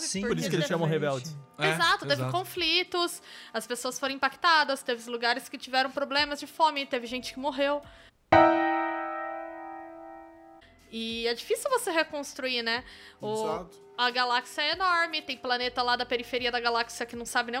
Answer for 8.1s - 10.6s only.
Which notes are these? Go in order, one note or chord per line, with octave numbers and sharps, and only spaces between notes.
E4 D#5 E5 F#5 G5 A#5